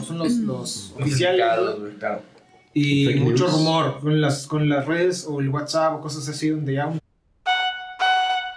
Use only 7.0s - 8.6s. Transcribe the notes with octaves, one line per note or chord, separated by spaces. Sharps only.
F#5
F#5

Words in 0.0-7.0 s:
son los, los oficiales. Claro. Y Fake mucho news. rumor con las, con las redes o el WhatsApp o cosas así, donde ya un